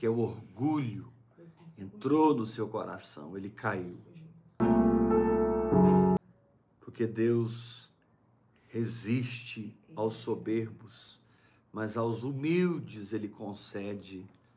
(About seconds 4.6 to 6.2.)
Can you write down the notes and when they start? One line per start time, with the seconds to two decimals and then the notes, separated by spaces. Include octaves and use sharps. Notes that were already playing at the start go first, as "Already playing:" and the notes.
Already playing: C2 A#2 A3 A4
5.10 A4
5.72 F#2 C#3 F#3